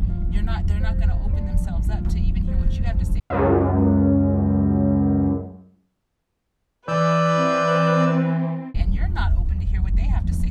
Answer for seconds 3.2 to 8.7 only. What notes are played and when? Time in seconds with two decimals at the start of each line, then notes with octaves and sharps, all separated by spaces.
3.30 C#2 F#2
6.88 E3 B4 D5 E6 G6
7.34 C4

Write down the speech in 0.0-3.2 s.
You're not. They're not going to open themselves up to even hear what you have to say,